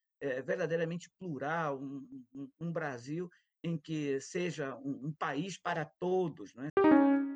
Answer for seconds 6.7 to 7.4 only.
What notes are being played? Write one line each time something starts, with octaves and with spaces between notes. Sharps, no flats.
G4
D#4
C#4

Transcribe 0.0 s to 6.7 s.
é, verdadeiramente plural, um, um, um, Brasil em que seja um, um, país para todos, não é?